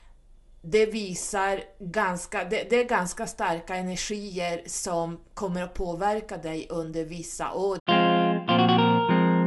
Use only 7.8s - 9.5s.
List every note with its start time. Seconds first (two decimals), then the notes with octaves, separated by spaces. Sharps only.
7.88 F3 G#3 C4 F4
8.48 A#2 F3 C4 F4
8.59 F#4
8.69 F#4
8.78 A#4
9.09 F3 G#3 C4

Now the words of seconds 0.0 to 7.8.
det visar ganska, det, det, är ganska starka energier som kommer att påverka dig under vissa år.